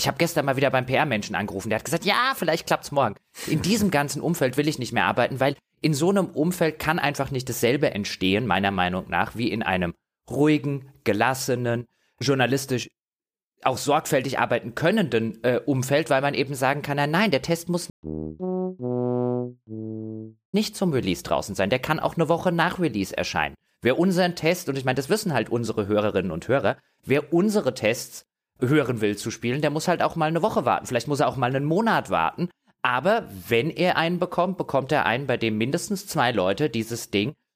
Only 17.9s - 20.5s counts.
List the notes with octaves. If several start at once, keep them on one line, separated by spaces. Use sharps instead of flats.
D#2
F#3
B2
A2